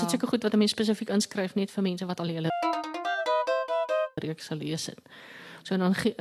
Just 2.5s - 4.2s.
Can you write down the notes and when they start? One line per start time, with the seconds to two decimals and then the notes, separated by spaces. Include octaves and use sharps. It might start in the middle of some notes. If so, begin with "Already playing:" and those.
Already playing: F5
2.62 E4
2.73 D#4
2.84 D#4
2.94 F4
3.04 G4 F5
3.17 E5
3.26 B4 D#5
3.47 C5 E5
3.68 B4 E5
3.89 C5 D#5